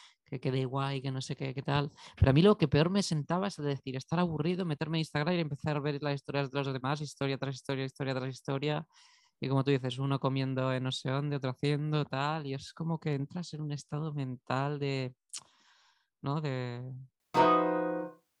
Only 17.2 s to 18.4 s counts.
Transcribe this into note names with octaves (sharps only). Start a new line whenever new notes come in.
F3 D#4 F#4 B4 C5 E5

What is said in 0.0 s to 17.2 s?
que quede guay, que no sé qué, qué tal. Pero a mí lo que peor me sentaba es decir, estar aburrido, meterme en Instagram y empezar a ver las historias de los demás, historia tras historia, historia tras historia. Y como tú dices, uno comiendo en no sé dónde, otro haciendo tal. Y es como que entras en un estado mental de. ¿No? De.